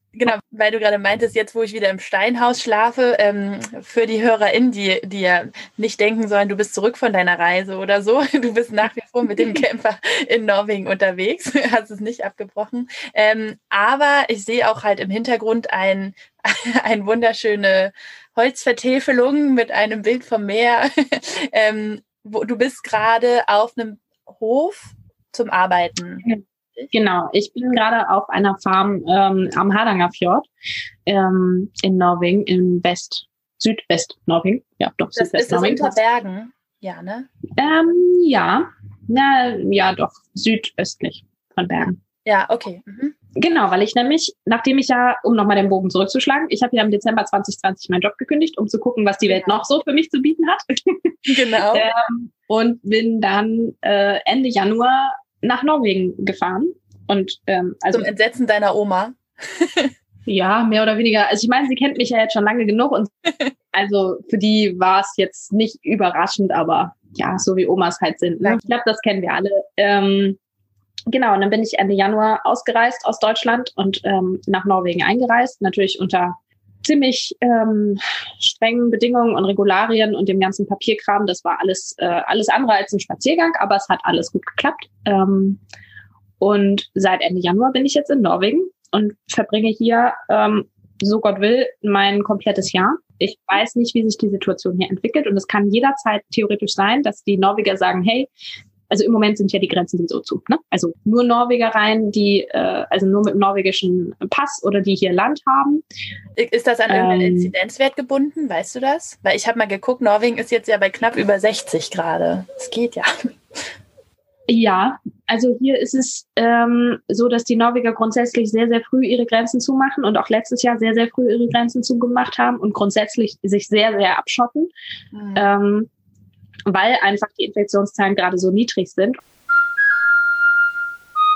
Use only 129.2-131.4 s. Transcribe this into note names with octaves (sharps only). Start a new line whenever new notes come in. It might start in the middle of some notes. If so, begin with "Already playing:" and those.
F6
G#6
F6
D#6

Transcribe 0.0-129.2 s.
Genau, weil du gerade meintest, jetzt wo ich wieder im Steinhaus schlafe, ähm, für die HörerInnen, die, die ja nicht denken sollen, du bist zurück von deiner Reise oder so, du bist nach wie vor mit dem Camper in Norwegen unterwegs, hast es nicht abgebrochen. Ähm, aber ich sehe auch halt im Hintergrund ein, ein wunderschöne Holzvertäfelung mit einem Bild vom Meer. ähm, wo, du bist gerade auf einem Hof zum Arbeiten. Genau, ich bin gerade auf einer Farm ähm, am Hardanger Fjord ähm, in Norwegen, im West, Südwest-Norwegen. Ja, doch, das Südwest ist das unter Bergen, ja, ne? Ähm, ja, na, ja, doch, südöstlich von Bergen. Ja, okay. Mhm. Genau, weil ich nämlich, nachdem ich ja, um nochmal den Bogen zurückzuschlagen, ich habe ja im Dezember 2020 meinen Job gekündigt, um zu gucken, was die Welt ja. noch so für mich zu bieten hat. Genau. ähm, und bin dann äh, Ende Januar nach Norwegen gefahren. Und ähm, also zum Entsetzen deiner Oma. ja, mehr oder weniger. Also ich meine, sie kennt mich ja jetzt schon lange genug und also für die war es jetzt nicht überraschend, aber ja, so wie Omas halt sind. Ne? Ich glaube, das kennen wir alle. Ähm, Genau, und dann bin ich Ende Januar ausgereist aus Deutschland und ähm, nach Norwegen eingereist, natürlich unter ziemlich ähm, strengen Bedingungen und Regularien und dem ganzen Papierkram. Das war alles, äh, alles andere als ein Spaziergang, aber es hat alles gut geklappt. Ähm, und seit Ende Januar bin ich jetzt in Norwegen und verbringe hier, ähm, so Gott will, mein komplettes Jahr. Ich weiß nicht, wie sich die Situation hier entwickelt und es kann jederzeit theoretisch sein, dass die Norweger sagen, hey, also im Moment sind ja die Grenzen sowieso zu. Ne? Also nur Norweger rein, die äh, also nur mit norwegischen Pass oder die hier Land haben. Ist das an irgendeinen ähm, Inzidenzwert gebunden? Weißt du das? Weil ich habe mal geguckt, Norwegen ist jetzt ja bei knapp über 60 gerade. Es geht ja. Ja, also hier ist es ähm, so, dass die Norweger grundsätzlich sehr, sehr früh ihre Grenzen zumachen und auch letztes Jahr sehr, sehr früh ihre Grenzen zugemacht haben und grundsätzlich sich sehr, sehr abschotten. Mhm. Ähm, weil einfach die Infektionszahlen gerade so niedrig sind.